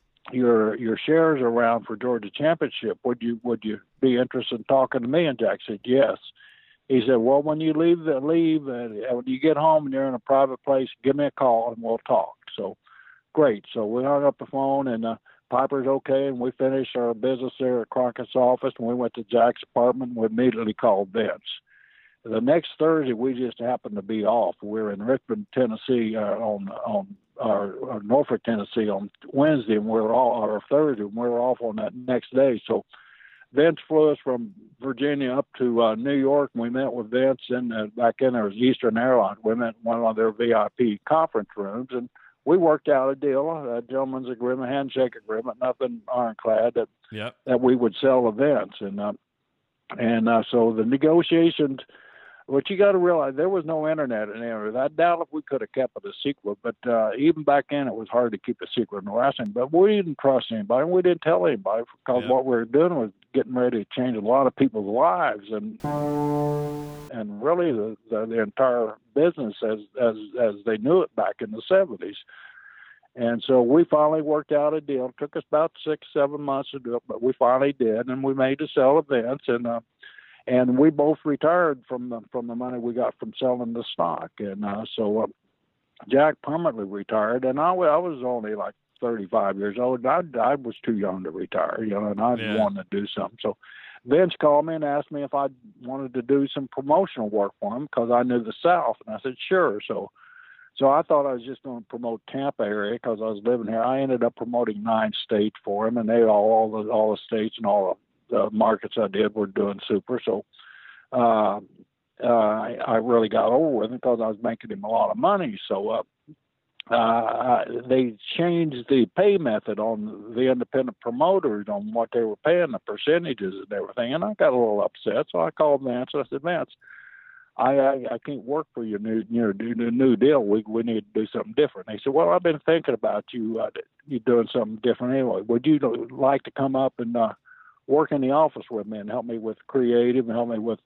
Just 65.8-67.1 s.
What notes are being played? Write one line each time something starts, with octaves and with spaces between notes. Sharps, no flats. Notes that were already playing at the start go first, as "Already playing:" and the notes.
D3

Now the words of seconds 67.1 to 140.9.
and really the the, the entire business as as as they knew it back in the seventies. And so we finally worked out a deal. It took us about six, seven months to do it, but we finally did, and we made to sell events, and uh, and we both retired from the from the money we got from selling the stock, and uh, so uh, Jack permanently retired, and I, I was only like 35 years old. I I was too young to retire, you know, and I yeah. wanted to do something. So Vince called me and asked me if I wanted to do some promotional work for him because I knew the South, and I said sure. So So I thought I was just going to promote Tampa area because I was living here. I ended up promoting nine states for him, and they all all the all the states and all the markets I did were doing super. So uh, uh, I, I really got over with him because I was making him a lot of money. So uh, uh, they changed the pay method on the independent promoters on what they were paying, the percentages and everything. And I got a little upset, so I called Vince. I said, Vince, I I, I can't work for your new your new, new deal. We we need to do something different. They said, Well, I've been thinking about you. Uh, you doing something different anyway. Would you like to come up and uh, work in the office with me and help me with creative and help me with